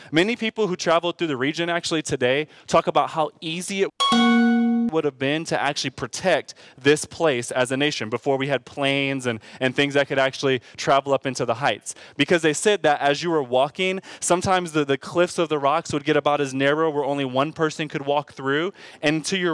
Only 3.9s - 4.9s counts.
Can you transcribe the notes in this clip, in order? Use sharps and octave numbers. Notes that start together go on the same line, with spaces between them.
C#6
A#3 F#5